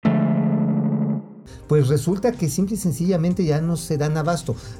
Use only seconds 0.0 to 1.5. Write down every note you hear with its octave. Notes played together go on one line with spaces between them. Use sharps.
D3 F3 G#3 A3